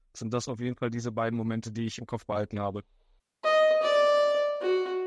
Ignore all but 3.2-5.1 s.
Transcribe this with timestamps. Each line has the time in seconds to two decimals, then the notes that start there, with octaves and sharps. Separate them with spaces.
3.44 D#5
3.83 D5
4.61 F#4